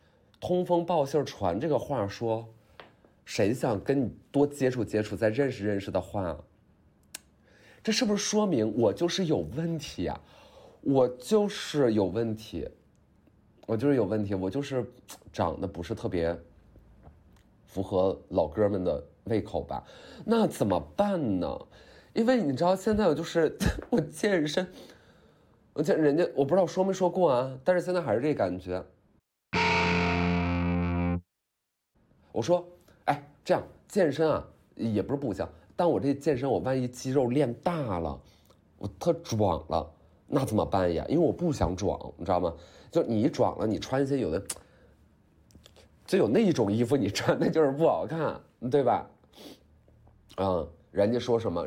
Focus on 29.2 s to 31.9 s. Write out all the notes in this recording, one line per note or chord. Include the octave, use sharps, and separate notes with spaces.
F2 A4 A#5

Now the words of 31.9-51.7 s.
我说，哎，这样健身啊，也不是不行，但我这健身，我万一肌肉练大了，我特壮了，那怎么办呀？因为我不想壮，你知道吗？就你壮了，你穿一些有的，就有那一种衣服，你穿的就是不好看，对吧？嗯，人家说什么？